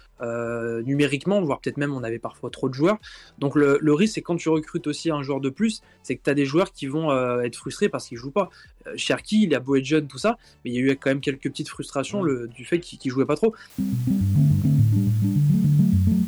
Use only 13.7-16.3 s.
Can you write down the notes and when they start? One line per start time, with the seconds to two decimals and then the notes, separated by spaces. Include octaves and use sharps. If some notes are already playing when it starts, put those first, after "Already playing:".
13.78 G3 C4
13.92 B2
14.07 G3 C4
14.21 G2
14.36 D3 A3 C4
14.50 G2
14.64 D3 A3 C4
14.78 A2
14.93 G3 D4
15.07 A2
15.22 G3 D4
15.36 D3
15.49 F#3 A3
15.64 D3
15.79 F#3 A3
15.93 F#2
16.07 F#3 A3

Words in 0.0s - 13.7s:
euh, numériquement, voire peut-être même on avait parfois trop de joueurs. Donc le, risque, c'est quand tu recrutes aussi un joueur de plus, c'est que tu as des joueurs qui vont euh, être frustrés parce qu'ils jouent pas. Euh, Cherki, il a beau être jeune, tout ça, mais il y a eu quand même quelques petites frustrations le, du fait qu'il jouait pas trop.